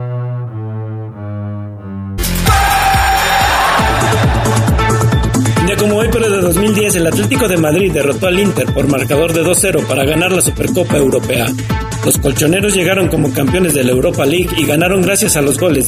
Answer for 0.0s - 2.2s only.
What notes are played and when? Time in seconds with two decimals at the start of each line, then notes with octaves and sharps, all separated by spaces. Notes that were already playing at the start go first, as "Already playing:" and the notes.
Already playing: B2
0.48 A2
1.13 G#2
1.79 G2